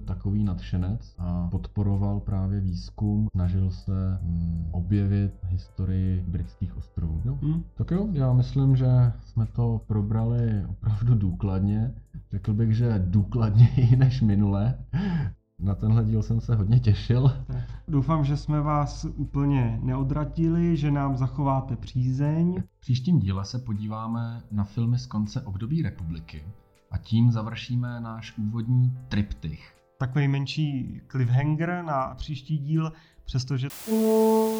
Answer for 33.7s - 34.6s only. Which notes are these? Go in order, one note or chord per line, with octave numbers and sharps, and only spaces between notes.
A3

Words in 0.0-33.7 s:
takový nadšenec a podporoval právě výzkum, snažil se mm, objevit historii britských ostrovů. Jo. Mm. Tak jo, já myslím, že jsme to probrali opravdu důkladně. Řekl bych, že důkladněji než minule. Na tenhle díl jsem se hodně těšil. Doufám, že jsme vás úplně neodratili, že nám zachováte přízeň. V příštím díle se podíváme na filmy z konce období republiky a tím završíme náš úvodní triptych. Takový menší cliffhanger na příští díl, přestože